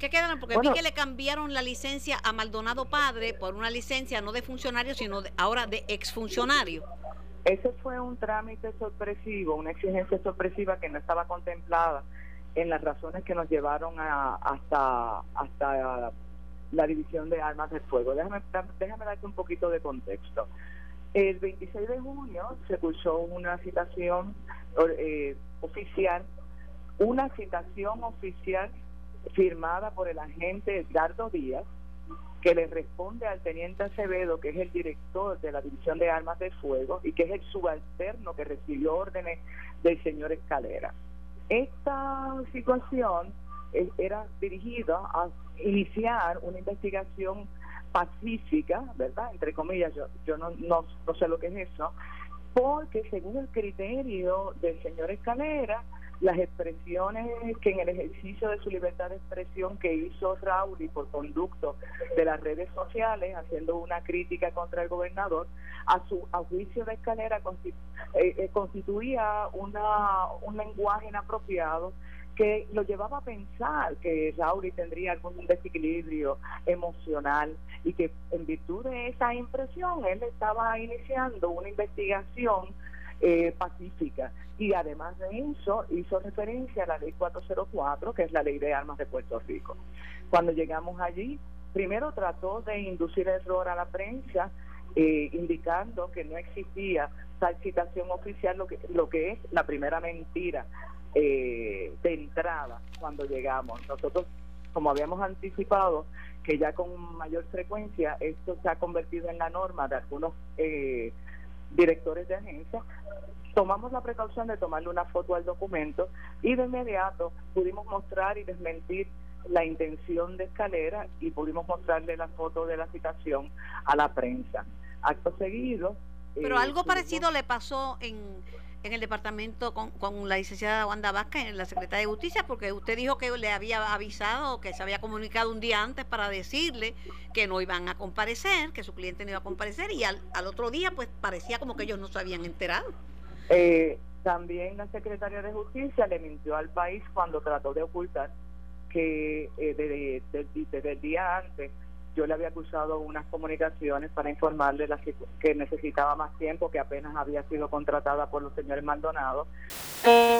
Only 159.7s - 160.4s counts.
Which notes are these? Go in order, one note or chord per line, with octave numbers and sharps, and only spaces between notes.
A#3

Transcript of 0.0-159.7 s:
qué quedaron? Porque vi que le cambiaron la licencia a Maldonado Padre por una licencia no de funcionario, sino ahora de exfuncionario. Ese fue un trámite sorpresivo, una exigencia sorpresiva que no estaba contemplada en las razones que nos llevaron a, hasta, hasta la división de armas de fuego. Déjame, déjame darte un poquito de contexto. El 26 de junio se cursó una citación eh, oficial, una citación oficial firmada por el agente Edgardo Díaz, que le responde al teniente Acevedo, que es el director de la División de Armas de Fuego y que es el subalterno que recibió órdenes del señor Escalera. Esta situación eh, era dirigida a iniciar una investigación pacífica, ¿verdad? Entre comillas, yo, yo no, no, sé lo que es eso, porque según el criterio del señor Escalera, las expresiones que en el ejercicio de su libertad de expresión que hizo Raúl y por conducto de las redes sociales, haciendo una crítica contra el gobernador, a su a juicio de escalera eh, eh, constituía una, un lenguaje inapropiado que lo llevaba a pensar que Raúl tendría algún desequilibrio emocional y que en virtud de esa impresión él estaba iniciando una investigación eh, pacífica. Y además de eso, hizo referencia a la ley 404, que es la ley de armas de Puerto Rico. Cuando llegamos allí, primero trató de inducir error a la prensa, eh, indicando que no existía tal citación oficial, lo que, lo que es la primera mentira eh, de entrada cuando llegamos. Nosotros, como habíamos anticipado, que ya con mayor frecuencia esto se ha convertido en la norma de algunos eh, directores de agencia, tomamos la precaución de tomarle una foto al documento y de inmediato pudimos mostrar y desmentir la intención de escalera y pudimos mostrarle la foto de la citación a la prensa. Acto seguido. Pero eh, algo parecido le pasó en, en el departamento con, con la licenciada Wanda Vázquez, en la Secretaría de Justicia, porque usted dijo que le había avisado, que se había comunicado un día antes para decirle que no iban a comparecer, que su cliente no iba a comparecer, y al, al otro día pues parecía como que ellos no se habían enterado. Eh, también la Secretaría de Justicia le mintió al país cuando trató de ocultar que eh, desde el día antes yo le había acusado unas comunicaciones para informarle las que, necesitaba más tiempo, que apenas había sido contratada por los señores Maldonado